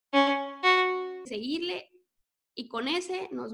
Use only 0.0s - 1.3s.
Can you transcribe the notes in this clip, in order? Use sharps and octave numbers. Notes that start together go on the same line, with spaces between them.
C#4
F#4